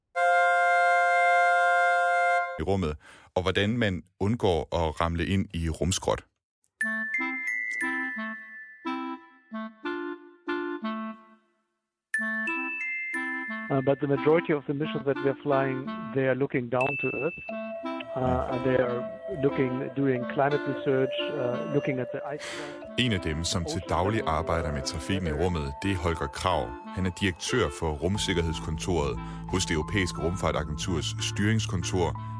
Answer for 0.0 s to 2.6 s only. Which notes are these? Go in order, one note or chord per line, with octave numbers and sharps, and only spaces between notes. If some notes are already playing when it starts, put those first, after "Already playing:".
C5 F5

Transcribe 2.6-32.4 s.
i rummet, og hvordan man undgår at ramle ind i rumskrot. Uh, but the majority of the missions that we are flying, they are looking down to Earth. Uh, they are looking, doing climate research, uh, looking at the ice. En af dem, som til daglig arbejder med trafikken i rummet, det er Holger Krav. Han er direktør for Rumsikkerhedskontoret hos det europæiske rumfartagenturs styringskontor.